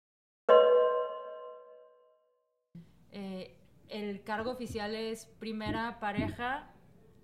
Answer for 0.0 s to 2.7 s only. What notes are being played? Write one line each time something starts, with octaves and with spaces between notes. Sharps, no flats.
B4 C#5 D#5 C6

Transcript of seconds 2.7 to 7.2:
eh, el cargo oficial es primera pareja